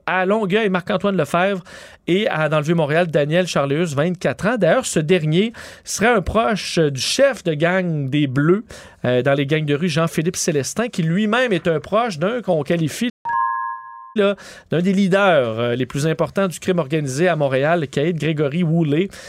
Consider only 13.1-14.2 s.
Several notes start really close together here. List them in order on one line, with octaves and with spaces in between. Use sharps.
A#5 G#6 C6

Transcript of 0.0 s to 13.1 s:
À Longueuil, Marc-Antoine Lefebvre. Et dans le Vieux-Montréal, Daniel Charleus, 24 ans. D'ailleurs, ce dernier serait un proche du chef de gang des Bleus dans les gangs de rue, Jean-Philippe Célestin, qui lui-même est un proche d'un qu'on qualifie